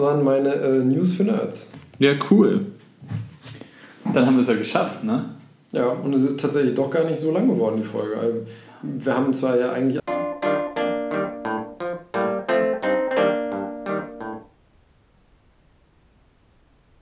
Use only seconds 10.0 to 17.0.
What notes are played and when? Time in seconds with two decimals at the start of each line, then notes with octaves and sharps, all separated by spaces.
10.07 F2 D4 F4
10.42 D#3 G3 D4 F4
10.76 F2 A#3 D4
11.11 D#3 G3
11.45 A2
11.80 F3
12.14 A2 G3 A#3
12.48 F3 A3 C4
12.82 G2 C4 D#4
13.11 C4
13.17 D#3 G3 A#3 D4
13.52 G2
13.86 D#3 G3
14.21 A2